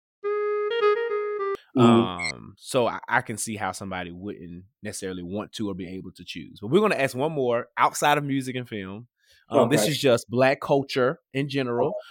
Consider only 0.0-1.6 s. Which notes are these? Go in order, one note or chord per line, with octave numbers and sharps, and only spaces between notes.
G#4
A#4
G#4
A#4
G#4
G4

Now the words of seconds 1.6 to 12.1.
Mhm. Um, so I, I can see how somebody wouldn't necessarily want to or be able to choose. But we're going to ask one more outside of music and film. Um, This is just black culture in general,